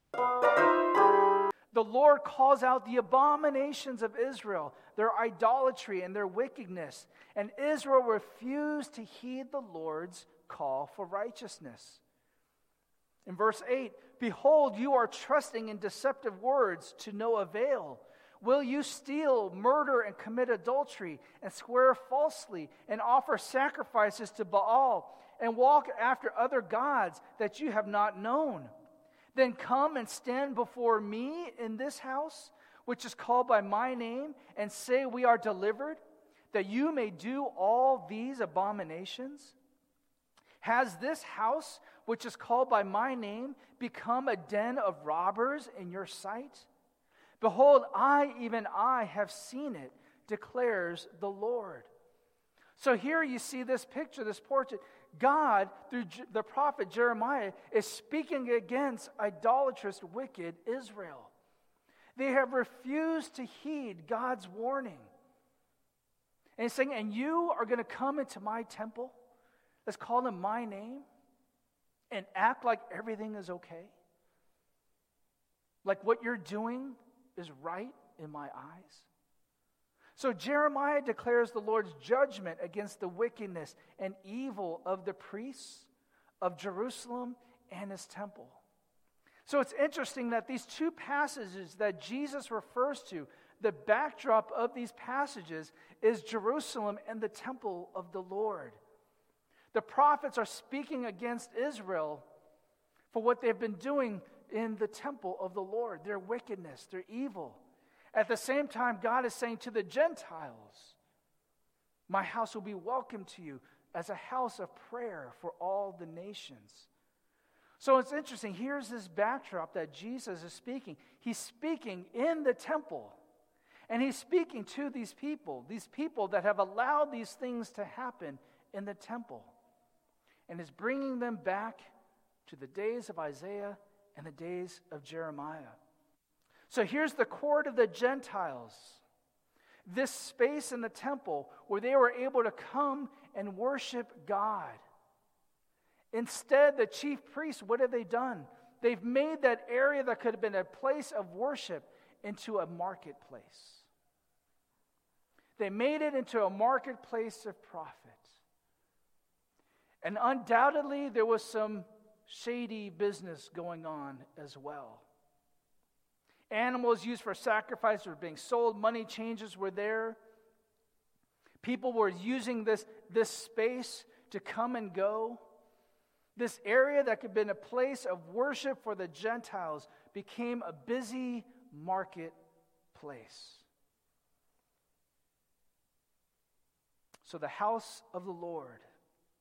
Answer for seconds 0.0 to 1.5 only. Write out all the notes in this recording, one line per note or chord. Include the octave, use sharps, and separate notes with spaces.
B3 F5
B4 D5 F5 A#5
D#4 F4 C5 E5
G3 G#4 B5